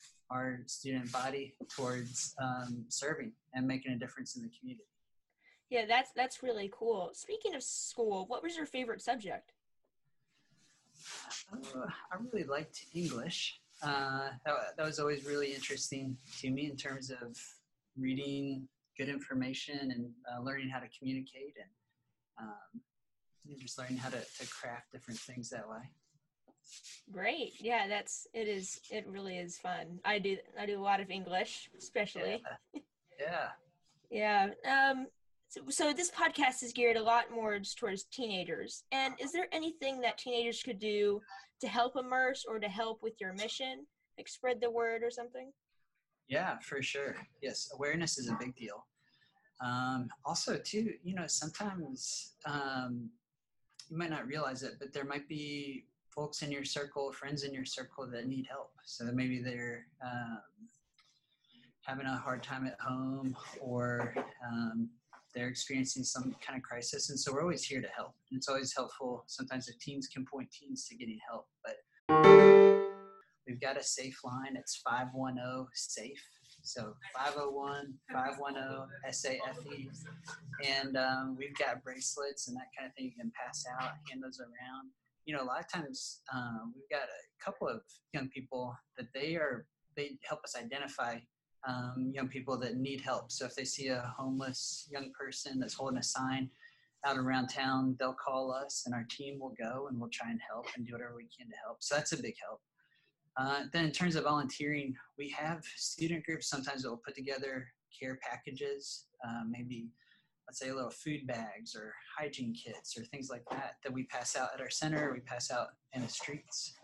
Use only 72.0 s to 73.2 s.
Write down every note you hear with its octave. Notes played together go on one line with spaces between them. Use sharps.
D#3
G3 A4
G3